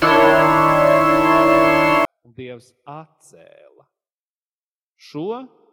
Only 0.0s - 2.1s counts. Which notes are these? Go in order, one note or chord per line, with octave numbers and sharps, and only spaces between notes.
D#3 D4 E4 C#5 C6 E7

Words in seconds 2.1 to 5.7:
un Dievs atcēla šo